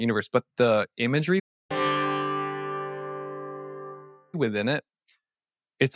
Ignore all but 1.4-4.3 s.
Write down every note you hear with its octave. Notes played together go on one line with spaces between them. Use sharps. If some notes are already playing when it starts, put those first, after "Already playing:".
D3 G3 C4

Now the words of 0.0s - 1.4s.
universe. But the imagery